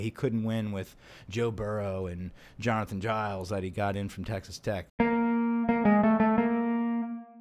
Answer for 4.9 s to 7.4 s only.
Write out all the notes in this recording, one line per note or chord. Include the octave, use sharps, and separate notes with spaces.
A#3
A#3
G#3
A3
A3
A#3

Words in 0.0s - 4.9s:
He couldn't win with Joe Burrow and Jonathan Giles that he got in from Texas Tech.